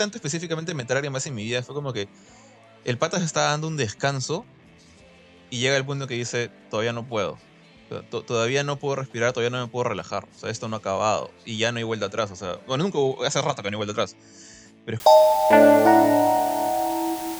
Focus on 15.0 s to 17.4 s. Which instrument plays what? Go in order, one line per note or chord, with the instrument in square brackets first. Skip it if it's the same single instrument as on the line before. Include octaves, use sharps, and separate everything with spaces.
[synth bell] D#5 G5 A5
[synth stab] A2 D4
[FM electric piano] E4 F#5 A#5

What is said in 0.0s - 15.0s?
tanto específicamente meter a alguien más en mi vida, fue como que el pata se está dando un descanso y llega el punto que dice, todavía no puedo. Todavía no puedo respirar, todavía no me puedo relajar. O sea, esto no ha acabado. Y ya no hay vuelta atrás. O sea, bueno, nunca, hace rato que no hay vuelta atrás. Pero es